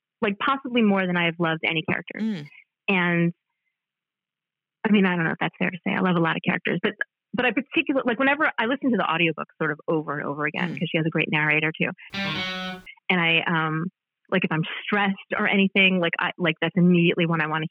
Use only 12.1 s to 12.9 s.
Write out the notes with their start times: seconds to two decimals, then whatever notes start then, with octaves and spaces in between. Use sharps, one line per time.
12.14 G3
12.25 D#3
12.35 F#3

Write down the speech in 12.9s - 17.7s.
And I um like if I'm stressed or anything, like I like that's immediately when I want to